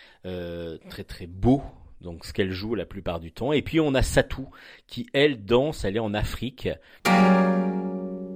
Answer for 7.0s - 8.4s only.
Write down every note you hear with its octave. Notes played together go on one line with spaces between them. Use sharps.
F#3 G3 A#3 C#4 G#4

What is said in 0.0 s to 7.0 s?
euh, très très beau. Donc ce qu'elle joue la plupart du temps. Et puis on a Satou qui elle danse. Elle est en Afrique.